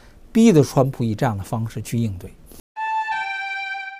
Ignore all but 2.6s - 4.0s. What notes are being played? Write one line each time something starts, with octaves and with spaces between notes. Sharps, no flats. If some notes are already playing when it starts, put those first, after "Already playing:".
A5
G5